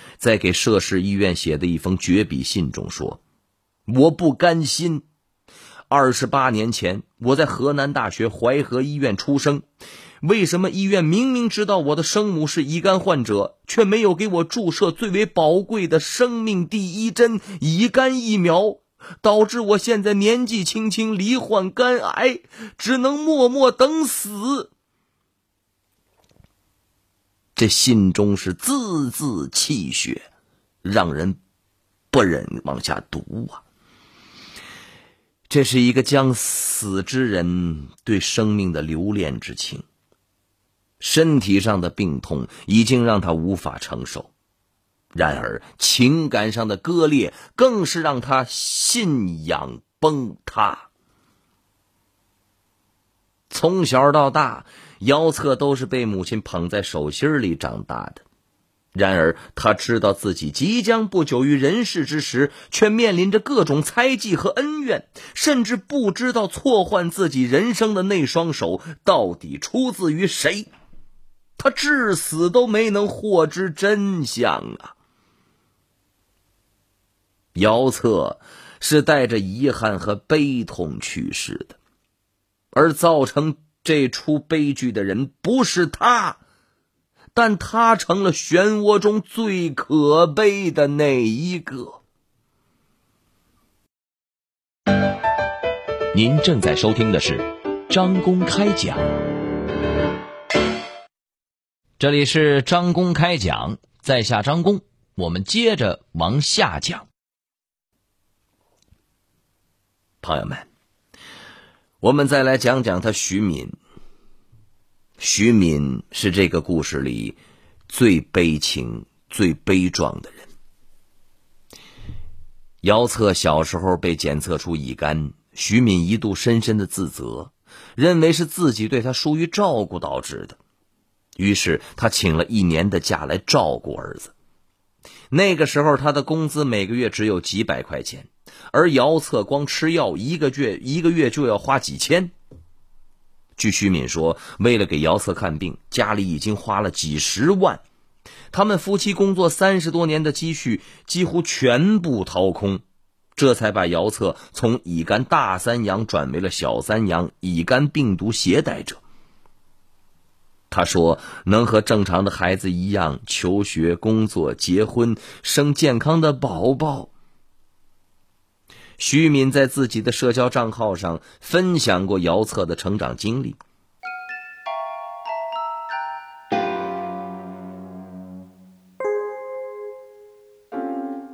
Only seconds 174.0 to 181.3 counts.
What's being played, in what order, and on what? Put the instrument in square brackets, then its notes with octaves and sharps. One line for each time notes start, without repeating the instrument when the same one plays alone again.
[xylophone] F#5 F6 D#7
A6 E7
E5 F5 G5 A#5 C#6
E5 A5 A#5
A#5 E6
G5 A#5 F#6 G6 A6
[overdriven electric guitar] F#2 [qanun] F4 B4 [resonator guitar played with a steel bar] G4 [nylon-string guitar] F5
[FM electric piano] G#4 C5
[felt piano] C4 C#4 F4 G4 A4 F5